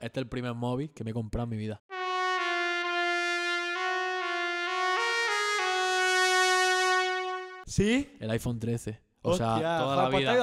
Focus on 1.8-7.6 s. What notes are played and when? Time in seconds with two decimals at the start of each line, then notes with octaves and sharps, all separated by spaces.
1.92 F#4
2.38 F4
2.84 F4
3.76 F#4
4.22 F4
4.67 F#4
4.97 A#4
5.28 G#4
5.59 F#4